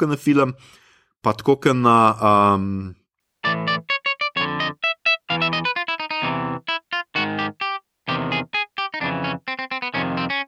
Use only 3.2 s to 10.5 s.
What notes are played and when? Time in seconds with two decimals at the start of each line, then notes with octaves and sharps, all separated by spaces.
3.44 A2 E3 D5
3.68 D5
3.90 C#5
4.06 C#5
4.21 D5
4.36 F2 C#5
4.41 D3
4.60 D#5
4.84 E5
5.06 E5
5.30 E2 C3 E3 F5
5.42 E5
5.53 D#5
5.65 B4
5.76 F4
5.88 E4
6.00 D#4
6.11 D#4
6.22 E2 C3 E3
6.68 E4
6.93 F4
7.15 G#2 D#3 F#4
7.39 G4
7.61 G4
8.08 E2 C3 D#3 G4
8.32 G#4
8.54 G#4
8.78 G4
8.94 D#4
9.01 F2 C#3 E3 D4
9.24 C#4
9.48 C4
9.59 C4
9.71 C4
9.82 B3
9.94 F2 C3 D#3 C#4
10.17 C4
10.30 C#4